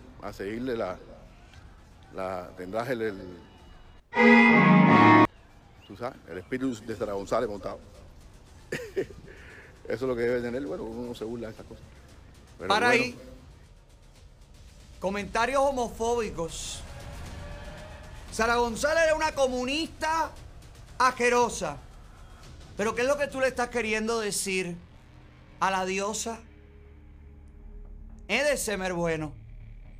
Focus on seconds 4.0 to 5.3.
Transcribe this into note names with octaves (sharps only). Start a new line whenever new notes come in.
A#3 G#4 A#4 B4
D#3 F#3 G#3 B3 C#4
A2 A#3 C#4 D#4 F4 F#4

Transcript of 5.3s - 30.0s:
tú sabes, el espíritu de Sara González montado. Eso es lo que debe tener. Bueno, uno no se burla de esas cosas. Pero Para bueno, ahí. Comentarios homofóbicos. Sara González era una comunista asquerosa. Pero ¿qué es lo que tú le estás queriendo decir a la diosa? Es de Semer bueno.